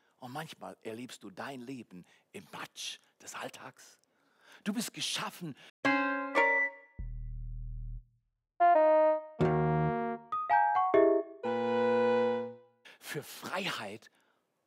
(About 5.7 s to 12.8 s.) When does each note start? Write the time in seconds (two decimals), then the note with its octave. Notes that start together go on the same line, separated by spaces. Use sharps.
5.85 C#4 C5
6.35 A#4 C#5 D5 B6
6.99 D#1
8.61 F4
8.75 D#4
9.41 D#2 D#3 A#3 F#4
10.32 D#6
10.50 F5 G#5 A#5 G6
10.75 F#5 C#6
10.94 E4 G4 G#4 D#5 E5
11.44 A#2 B4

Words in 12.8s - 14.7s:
für Freiheit